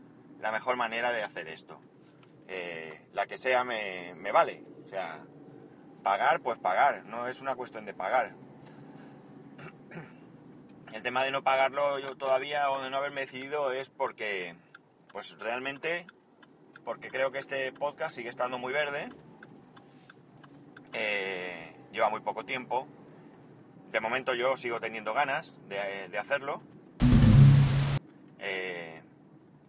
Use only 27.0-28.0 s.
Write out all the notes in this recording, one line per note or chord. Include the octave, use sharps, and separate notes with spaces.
B2
A2
G#2
C#3